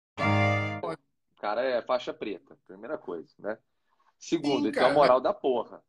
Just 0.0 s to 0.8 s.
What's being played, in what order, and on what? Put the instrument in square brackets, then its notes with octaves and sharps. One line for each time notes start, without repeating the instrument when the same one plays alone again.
[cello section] G#2 D#3 D5 F5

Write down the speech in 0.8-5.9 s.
O cara é faixa preta. Primeira coisa, né? Segundo, Sim, ele tem uma moral da porra.